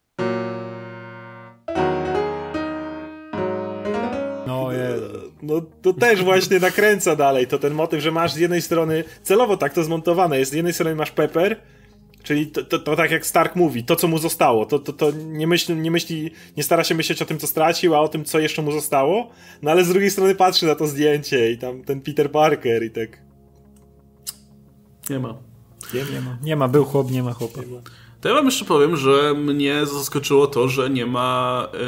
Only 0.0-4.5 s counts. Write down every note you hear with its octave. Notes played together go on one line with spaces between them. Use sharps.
A#2 F#3
E4
E2 D#3 F#3 F#4
F#4
G#4
D#4
G#2 F#3
G#3
A#3
B3
C#4